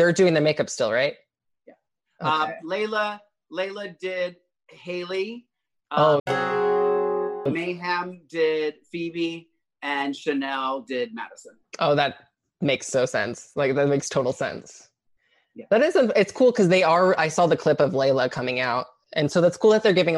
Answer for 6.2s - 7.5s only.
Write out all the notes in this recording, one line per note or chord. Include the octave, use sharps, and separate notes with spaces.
F#3 C4 G#4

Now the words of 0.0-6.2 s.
They're doing the makeup still, right? Yeah. Okay. Um, Layla, Layla did Hayley. Oh.